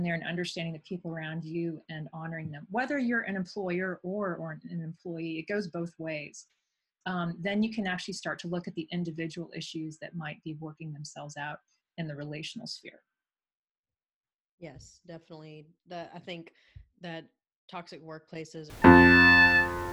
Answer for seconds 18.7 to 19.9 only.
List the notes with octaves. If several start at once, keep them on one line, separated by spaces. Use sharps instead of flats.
F2 A5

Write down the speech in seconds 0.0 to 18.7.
there and understanding the people around you and honoring them, whether you're an employer or, or an employee, it goes both ways. Um, then you can actually start to look at the individual issues that might be working themselves out in the relational sphere. Yes, definitely. That I think that toxic workplaces